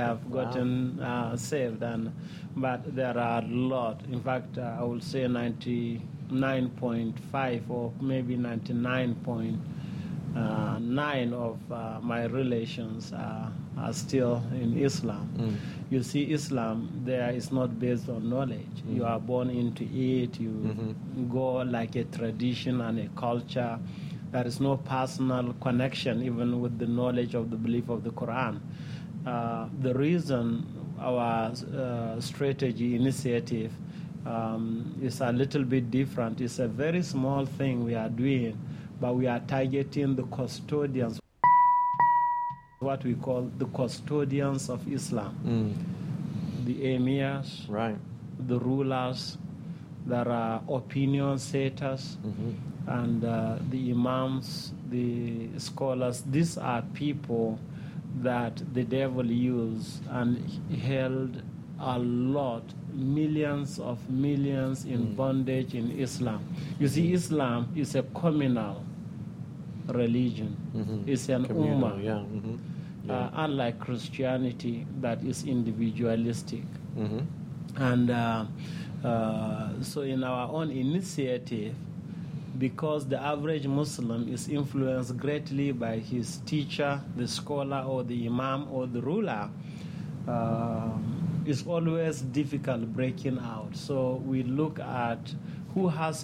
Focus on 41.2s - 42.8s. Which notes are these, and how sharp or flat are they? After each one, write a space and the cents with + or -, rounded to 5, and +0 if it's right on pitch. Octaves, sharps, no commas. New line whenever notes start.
B5 -15
B5 -40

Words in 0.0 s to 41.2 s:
have good. Wow. gotten uh, saved, and but there are a lot. In fact, uh, I would say ninety-nine point five or maybe ninety-nine point uh, nine of uh, my relations are, are still in Islam. You see, Islam there is not based on knowledge. You are born into it. You go like a tradition and a culture. There is no personal connection even with the knowledge of the belief of the Quran. Uh, the reason our uh, strategy initiative um, is a little bit different. It's a very small thing we are doing, but we are targeting the custodians,